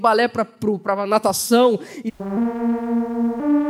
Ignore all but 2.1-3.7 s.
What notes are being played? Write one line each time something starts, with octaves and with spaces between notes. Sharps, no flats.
G3
A#3
D4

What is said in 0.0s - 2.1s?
balé para a natação e